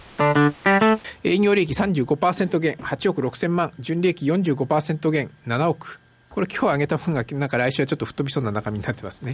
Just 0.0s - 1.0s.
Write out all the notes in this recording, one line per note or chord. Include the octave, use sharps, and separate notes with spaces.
D3 D4
D3 D4
G3 G4
A3 A4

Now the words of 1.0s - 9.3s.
営業利益35%減8億6000万、純利益45%減7億。これ今日上げた分が、なんか来週はちょっと吹っ飛びそうな中身になってますね。